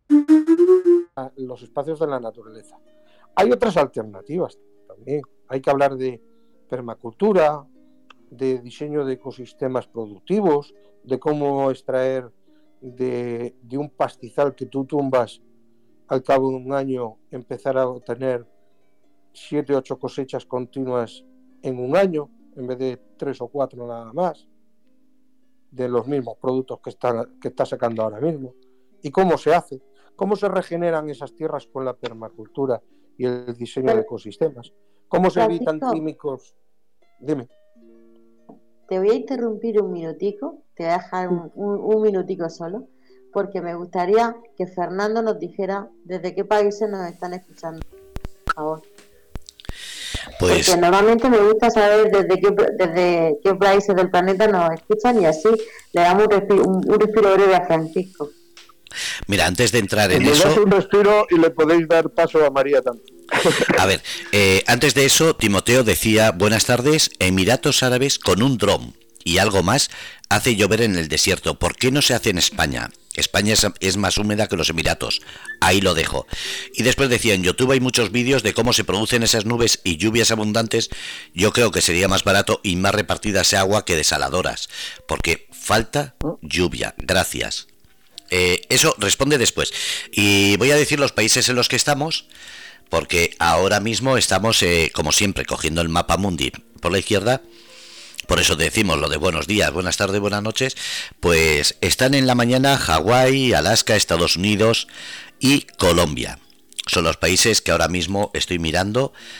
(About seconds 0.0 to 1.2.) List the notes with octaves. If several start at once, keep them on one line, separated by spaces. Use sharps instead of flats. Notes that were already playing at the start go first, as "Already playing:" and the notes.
D4
D#4
E4
F4
F#4
F4